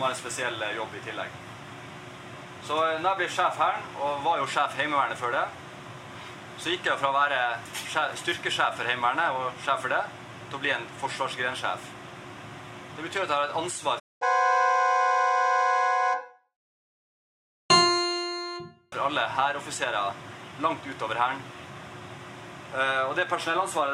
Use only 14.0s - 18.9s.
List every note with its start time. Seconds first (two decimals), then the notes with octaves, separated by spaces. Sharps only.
14.22 B4 C5 F#5 G#5
17.70 F4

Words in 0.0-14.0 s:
har en spesiell eh, jobb i tillegg. Så eh, når jeg ble sjef her, og var jo sjef Heimevernet før det, så gikk jeg fra å være styrkesjef for Heimevernet og sjef for det, til å bli en forsvarsgrensjef. Det betyr at jeg har et ansvar